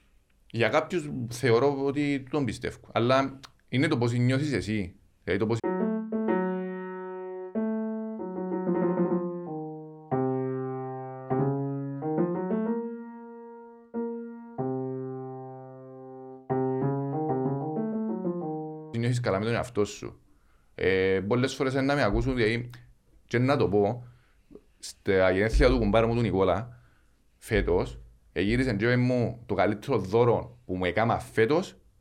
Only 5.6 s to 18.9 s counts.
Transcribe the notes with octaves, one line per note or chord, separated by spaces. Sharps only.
F#3
A3
A3
F#3
A3
F#3
F#3
F#3
F3
F#3
F3
F#3
F3
F#3
F3
D#3
C3
C3
C#3
D#3
F3
F#3
A3
A#3
A#3
C3
C3
C#3
D#3
C3
C#3
D#3
A3
A3
F#3
F3
D#3